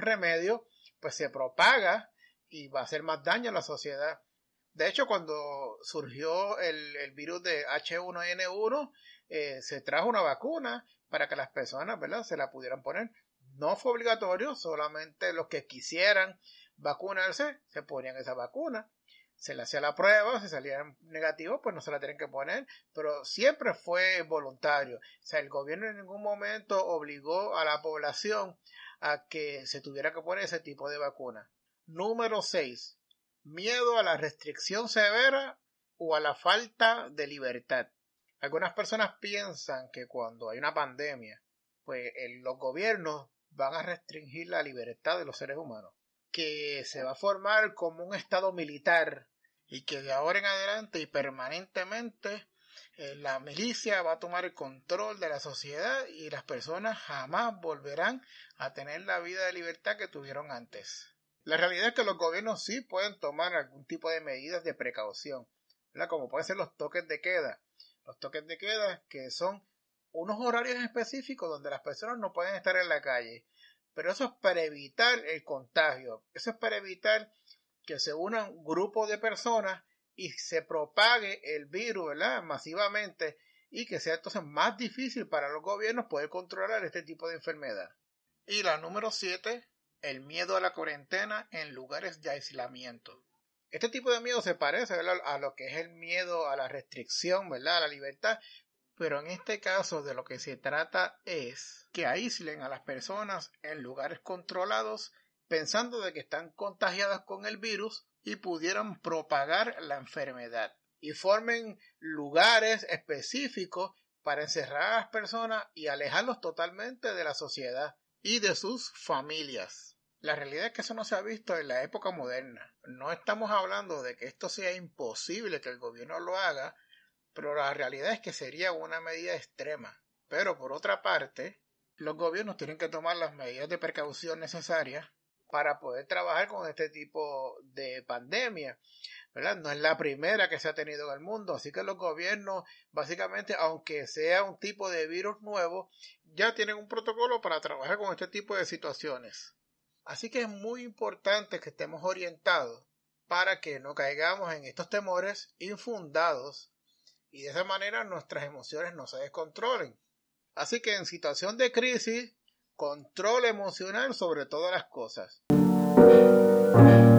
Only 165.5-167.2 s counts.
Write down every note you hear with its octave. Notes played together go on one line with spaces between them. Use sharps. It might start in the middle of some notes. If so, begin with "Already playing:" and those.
Already playing: D3 F#3 A#3
G3 B3 F#4 A#4
A#2 G3 C#4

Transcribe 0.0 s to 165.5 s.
remedio, pues se propaga y va a hacer más daño a la sociedad. De hecho, cuando surgió el, virus de H1N1, eh, se trajo una vacuna para que las personas, ¿verdad?, se la pudieran poner. No fue obligatorio, solamente los que quisieran vacunarse se ponían esa vacuna. Se le hacía la prueba, si salían negativos, pues no se la tienen que poner, pero siempre fue voluntario. O sea, el gobierno en ningún momento obligó a la población a que se tuviera que poner ese tipo de vacuna. Número 6 miedo a la restricción severa o a la falta de libertad. Algunas personas piensan que cuando hay una pandemia, pues los gobiernos van a restringir la libertad de los seres humanos, que se va a formar como un estado militar y que de ahora en adelante y permanentemente eh, la milicia va a tomar el control de la sociedad y las personas jamás volverán a tener la vida de libertad que tuvieron antes La realidad es que los gobiernos sí pueden tomar algún tipo de medidas de precaución, como pueden ser los toques de queda. Los toques de queda que son unos horarios específicos donde las personas no pueden estar en la calle. Pero eso es para evitar el contagio. Eso es para evitar que se unan grupos de personas y se propague el virus ¿verdad? masivamente y que sea entonces más difícil para los gobiernos poder controlar este tipo de enfermedad. Y la número 7, el miedo a la cuarentena en lugares de aislamiento. Este tipo de miedo se parece a lo que es el miedo a la restricción, ¿verdad? a la libertad, pero en este caso de lo que se trata es que aíslen a las personas en lugares controlados pensando de que están contagiadas con el virus y pudieran propagar la enfermedad y formen lugares específicos para encerrar a las personas y alejarlos totalmente de la sociedad y de sus familias. La realidad es que eso no se ha visto en la época moderna. No estamos hablando de que esto sea imposible que el gobierno lo haga, pero la realidad es que sería una medida extrema. Pero por otra parte, los gobiernos tienen que tomar las medidas de precaución necesarias para poder trabajar con este tipo de pandemia. No es la primera que se ha tenido en el mundo, así que los gobiernos, básicamente, aunque sea un tipo de virus nuevo, ya tienen un protocolo para trabajar con este tipo de situaciones. Así que es muy importante que estemos orientados para que no caigamos en estos temores infundados y de esa manera nuestras emociones no se descontrolen. Así que en situación de crisis, control emocional sobre todas las cosas.